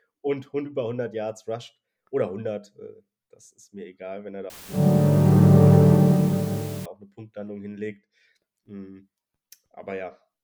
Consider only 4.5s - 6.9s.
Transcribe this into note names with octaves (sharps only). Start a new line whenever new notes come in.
G#2 D3 D#3 F#3 G3 A3